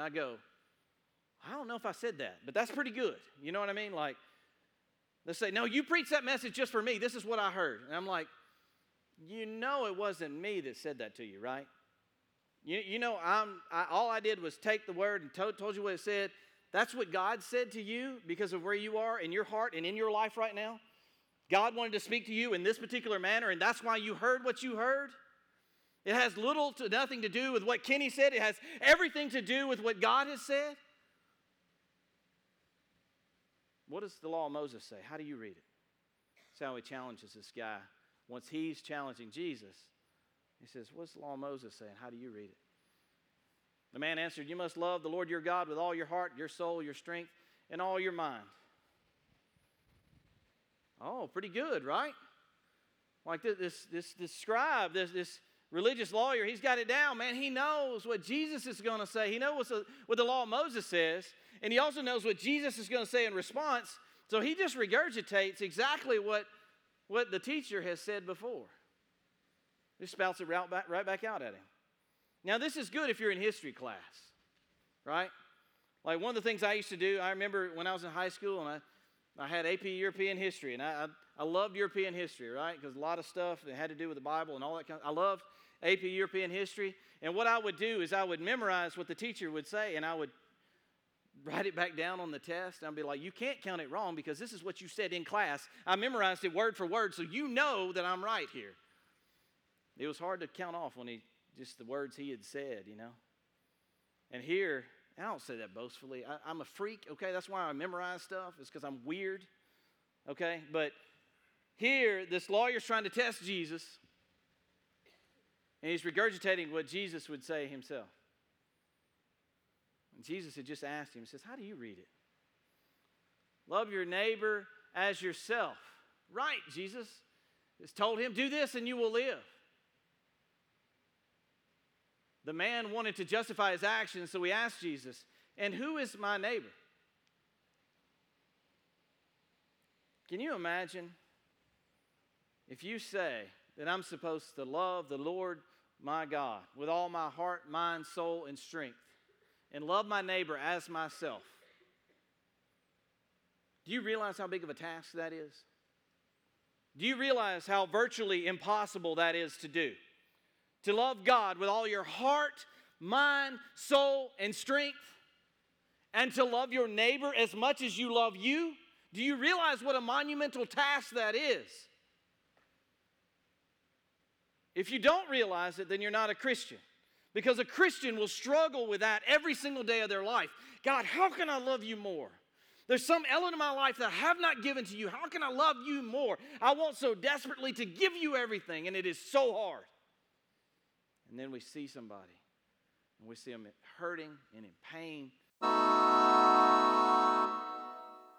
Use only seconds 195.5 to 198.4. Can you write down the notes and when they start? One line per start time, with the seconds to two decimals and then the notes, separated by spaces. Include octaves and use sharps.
195.62 A3 B3 D#4 F#4 E6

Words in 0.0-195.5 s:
I go, I don't know if I said that, but that's pretty good. You know what I mean? Like, they say, No, you preach that message just for me. This is what I heard. And I'm like, You know, it wasn't me that said that to you, right? You, you know, I'm, I, all I did was take the word and told, told you what it said. That's what God said to you because of where you are in your heart and in your life right now. God wanted to speak to you in this particular manner, and that's why you heard what you heard. It has little to nothing to do with what Kenny said, it has everything to do with what God has said. What does the law of Moses say? How do you read it? That's how he challenges this guy. Once he's challenging Jesus, he says, What's the law of Moses saying? How do you read it? The man answered, You must love the Lord your God with all your heart, your soul, your strength, and all your mind. Oh, pretty good, right? Like this, this, this scribe, this, this religious lawyer, he's got it down, man. He knows what Jesus is going to say. He knows what the law of Moses says. And he also knows what Jesus is going to say in response. So he just regurgitates exactly what, what the teacher has said before. He spouts it right back, right back out at him. Now, this is good if you're in history class, right? Like one of the things I used to do, I remember when I was in high school and I, I had AP European history, and I, I, I loved European history, right? Because a lot of stuff that had to do with the Bible and all that kind of, I loved AP European history. And what I would do is I would memorize what the teacher would say, and I would write it back down on the test. I'll be like, you can't count it wrong because this is what you said in class. I memorized it word for word, so you know that I'm right here. It was hard to count off when he just the words he had said, you know. And here, I don't say that boastfully. I, am a freak, okay? That's why I memorize stuff, it's because I'm weird, okay? But here, this lawyer's trying to test Jesus, and he's regurgitating what Jesus would say himself. And Jesus had just asked him, He says, How do you read it? Love your neighbor as yourself. Right, Jesus has told him, Do this and you will live. The man wanted to justify his actions, so he asked Jesus, And who is my neighbor? Can you imagine if you say that I'm supposed to love the Lord my God with all my heart, mind, soul, and strength, and love my neighbor as myself? Do you realize how big of a task that is? Do you realize how virtually impossible that is to do? To love God with all your heart, mind, soul, and strength, and to love your neighbor as much as you love you? Do you realize what a monumental task that is? If you don't realize it, then you're not a Christian. Because a Christian will struggle with that every single day of their life. God, how can I love you more? There's some element of my life that I have not given to you. How can I love you more? I want so desperately to give you everything, and it is so hard. And then we see somebody, and we see them hurting and in pain